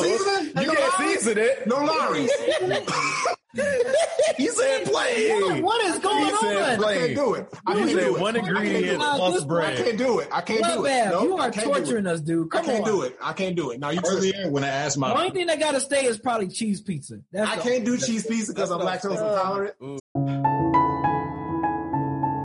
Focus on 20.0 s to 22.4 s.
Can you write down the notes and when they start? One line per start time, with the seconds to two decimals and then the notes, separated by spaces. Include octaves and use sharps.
20.15 C#3
20.44 A5
20.59 E2
20.74 B5
21.04 E3 G#5
21.49 E2
21.63 G#5
21.93 C#3 A5
22.23 A5